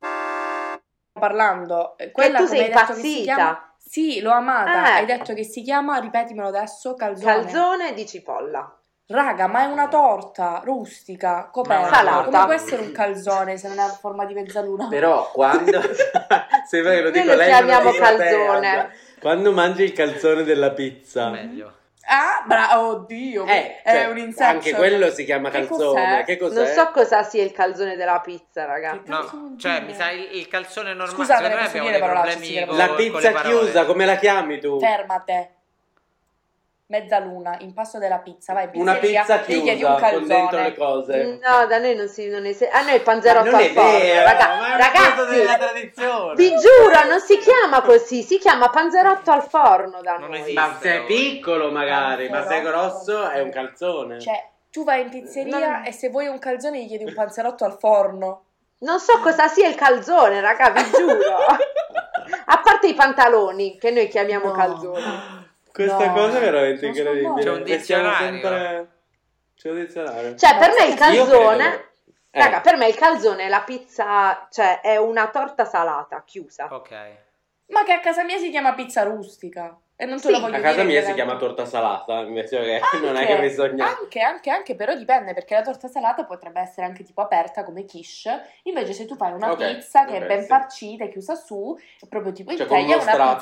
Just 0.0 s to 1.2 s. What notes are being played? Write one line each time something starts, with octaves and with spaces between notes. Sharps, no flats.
D#4 F4 G4 C#5 F5 A5